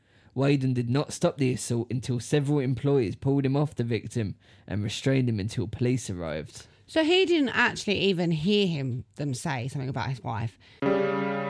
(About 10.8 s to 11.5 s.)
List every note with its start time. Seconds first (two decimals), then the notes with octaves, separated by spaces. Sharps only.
10.82 C#3 G3